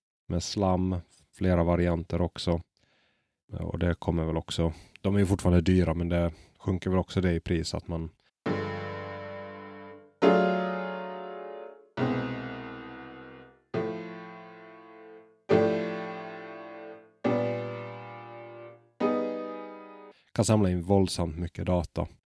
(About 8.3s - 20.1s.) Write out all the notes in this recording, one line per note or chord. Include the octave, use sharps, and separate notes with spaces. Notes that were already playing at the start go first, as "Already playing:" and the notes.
G2 D3 F3 G#3
F#3 A3 D4 F4 G#4
C2 B2 G#3 C4
A2 F3 A3
A2 F3 A3 D4 G4
A#2 G3 B3 D4
G3 B3 D#4 G#4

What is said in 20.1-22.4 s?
kan samla in våldsamt mycket data